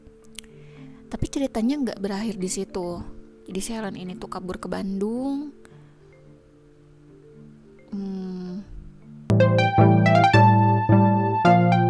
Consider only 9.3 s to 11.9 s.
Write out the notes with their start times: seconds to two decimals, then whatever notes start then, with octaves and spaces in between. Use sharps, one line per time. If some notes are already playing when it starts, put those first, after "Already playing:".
Already playing: A2 E3 G3
9.40 C5
9.58 G5
9.78 A2 E3 G3
10.06 E5
10.15 F5
10.24 G5
10.33 A2 G3 A5
10.89 A2 G3
11.45 A#2 F3 F5
11.72 G5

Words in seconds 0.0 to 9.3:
tapi ceritanya nggak berakhir di situ. Jadi Sharon ini tuh kabur ke Bandung. Hmm,